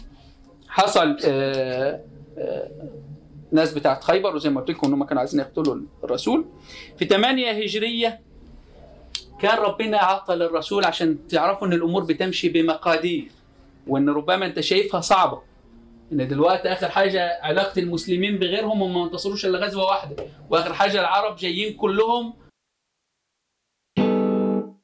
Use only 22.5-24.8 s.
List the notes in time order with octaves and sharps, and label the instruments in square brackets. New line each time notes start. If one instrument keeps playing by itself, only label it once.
[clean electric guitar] G3 B3 D#4 G#4 A4